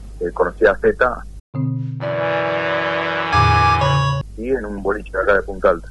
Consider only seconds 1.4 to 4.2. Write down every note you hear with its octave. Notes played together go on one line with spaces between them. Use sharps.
B2 D3 C4
F#2 E3 D5
E2 A2 D3 G#5 D6
C#3 C#5 B5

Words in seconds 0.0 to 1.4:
eh, conocí a Z